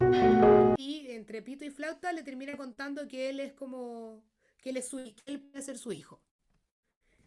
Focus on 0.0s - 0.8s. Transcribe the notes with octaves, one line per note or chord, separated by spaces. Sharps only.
B2 F#4
A3 F#4
G#4 D#5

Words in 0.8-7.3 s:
Y entre pito y flauta le termina contando que él es como, que él, su, que él puede ser su hijo.